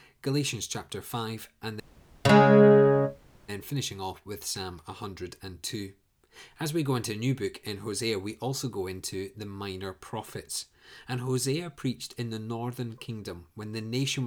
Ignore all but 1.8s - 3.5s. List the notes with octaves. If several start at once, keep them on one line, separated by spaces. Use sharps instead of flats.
C#3 G#3